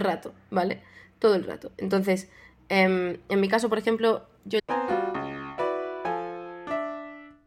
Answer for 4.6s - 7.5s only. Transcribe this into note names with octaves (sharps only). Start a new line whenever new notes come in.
B3 C4 C5 G#5 A#5
G3 F4 F#4
C#2
E4 F#4 B4 D5
F3 A4 G#5
D4 E5